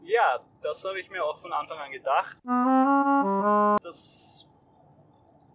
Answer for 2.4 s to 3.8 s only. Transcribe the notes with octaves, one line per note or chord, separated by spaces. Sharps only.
B3
C4
C#4
C#4
G3
G#3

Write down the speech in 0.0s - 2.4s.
Ja, das habe ich mir auch von Anfang an gedacht.